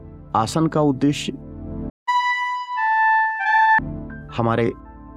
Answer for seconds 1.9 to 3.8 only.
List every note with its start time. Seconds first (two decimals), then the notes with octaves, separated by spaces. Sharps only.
2.09 B5
2.77 A5
3.40 G5
3.46 A5